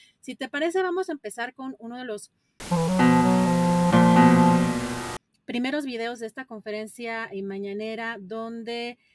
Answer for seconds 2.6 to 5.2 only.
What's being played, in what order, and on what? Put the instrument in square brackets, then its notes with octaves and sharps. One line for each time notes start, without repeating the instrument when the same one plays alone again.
[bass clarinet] F3
E3
F#3
[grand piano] B2 [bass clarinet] F3
[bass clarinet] F#3
F3
[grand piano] A#2 [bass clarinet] F3
[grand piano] B2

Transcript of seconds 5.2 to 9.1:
primeros videos de esta conferencia mañanera donde